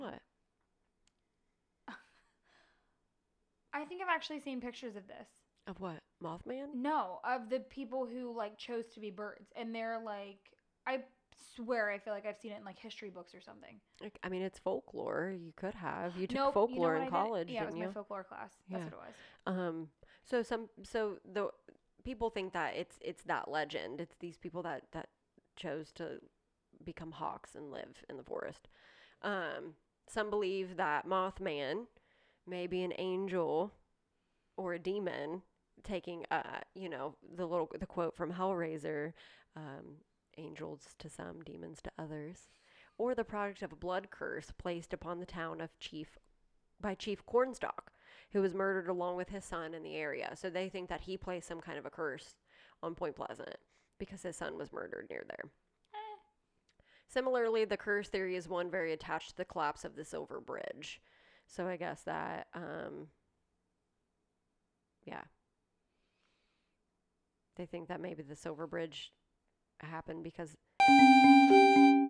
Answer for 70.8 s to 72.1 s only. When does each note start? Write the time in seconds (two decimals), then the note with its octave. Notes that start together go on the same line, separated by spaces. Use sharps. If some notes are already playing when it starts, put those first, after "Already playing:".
Already playing: G5
70.88 C#4
70.99 C4
71.24 C#4
71.50 G4 G5
71.76 C#4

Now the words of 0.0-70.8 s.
what? I think I've actually seen pictures of this. Of what? Mothman? No, of the people who like chose to be birds, and they're like, I swear, I feel like I've seen it in like history books or something. Like, I mean, it's folklore. You could have. You took Nope, you know folklore what I in did? college, Yeah, it was you? my folklore class. That's Yeah. what it was. Um, so some, so the people think that it's it's that legend. It's these people that that chose to become hawks and live in the forest. Um, some believe that Mothman may be an angel or a demon taking uh you know the little the quote from hellraiser um angels to some demons to others or the product of a blood curse placed upon the town of chief by chief cornstalk who was murdered along with his son in the area so they think that he placed some kind of a curse on point pleasant because his son was murdered near there Similarly, the curse theory is one very attached to the collapse of the Silver Bridge. So I guess that, um, yeah. They think that maybe the Silver Bridge happened because